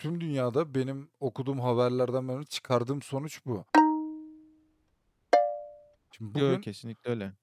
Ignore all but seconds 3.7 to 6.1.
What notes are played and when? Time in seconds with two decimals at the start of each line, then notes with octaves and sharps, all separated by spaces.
3.75 D#4 A#5
5.33 D5 F5